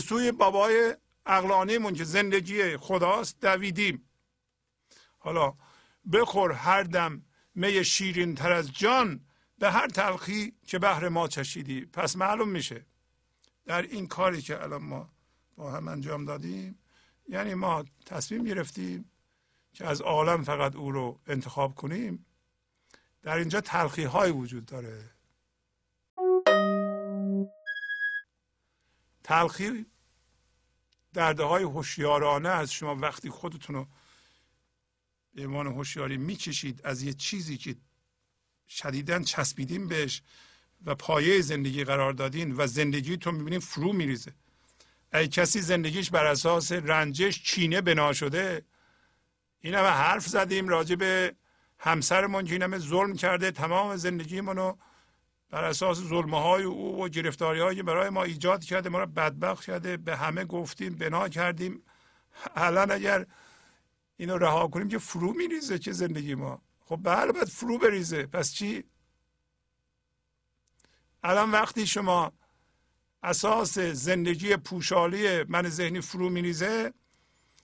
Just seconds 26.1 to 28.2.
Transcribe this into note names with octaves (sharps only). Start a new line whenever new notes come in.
F#4
G3 D#5
G#6